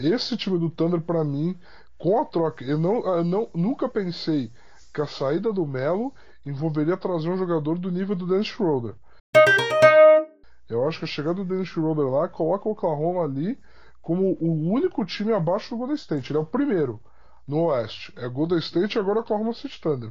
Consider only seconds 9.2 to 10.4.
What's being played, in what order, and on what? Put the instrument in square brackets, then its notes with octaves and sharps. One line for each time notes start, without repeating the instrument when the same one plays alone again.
[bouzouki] D#4
G4
A#4
D#5
D#4